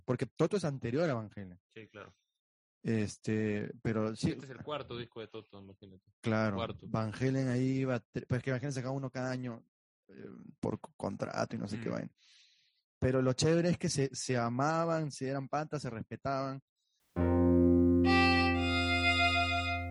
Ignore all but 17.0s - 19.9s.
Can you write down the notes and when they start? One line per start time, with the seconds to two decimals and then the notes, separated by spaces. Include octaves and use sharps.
17.16 F2 C4 A#4
18.06 G4 C#6 D7 E7
18.58 F5 D#6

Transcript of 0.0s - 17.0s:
Porque Toto es anterior a Evangelion. Sí, claro. Este, pero sí, Este es el cuarto disco de Toto, imagínate. claro. cuarto. Van Halen ahí iba, pues que Van Halen sacaba uno cada año eh, por co- contrato y no sé qué Mm. vaina. Pero lo chévere es que se, se amaban, se eran patas, se respetaban,